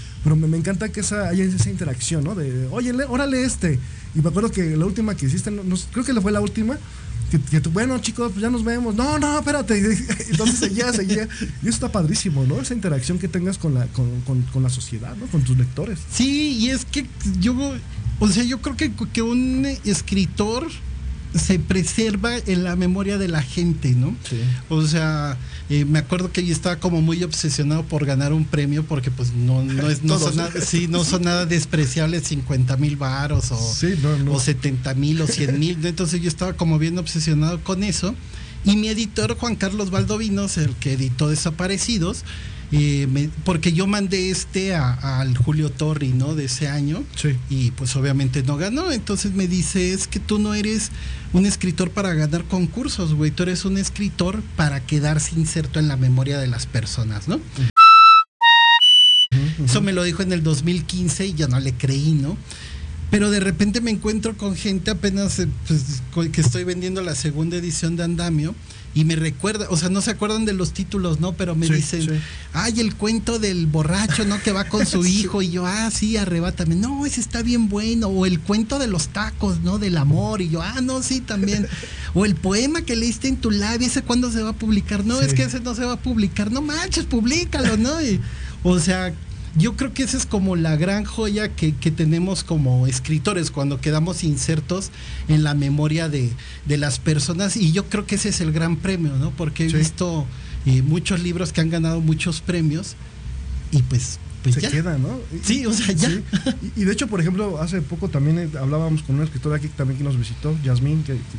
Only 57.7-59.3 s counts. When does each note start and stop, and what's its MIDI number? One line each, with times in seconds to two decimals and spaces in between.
57.77 58.19 88
58.41 58.80 82
58.80 59.23 102